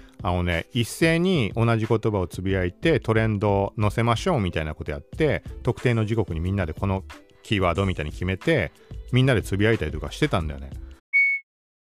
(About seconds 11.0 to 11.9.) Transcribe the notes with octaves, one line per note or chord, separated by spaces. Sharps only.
C#7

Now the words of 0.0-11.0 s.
あのね、一斉に同じ言葉をつぶやいてトレンドを載せましょうみたいなことやって、特定の時刻にみんなでこのキーワードみたいに決めて、みんなでつぶやいたりとかしてたんだよね。